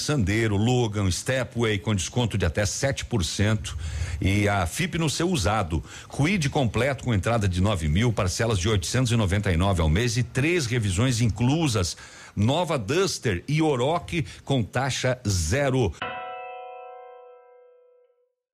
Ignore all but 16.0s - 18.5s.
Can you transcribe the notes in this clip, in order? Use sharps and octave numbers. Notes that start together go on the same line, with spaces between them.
B4 C5 E5 F#5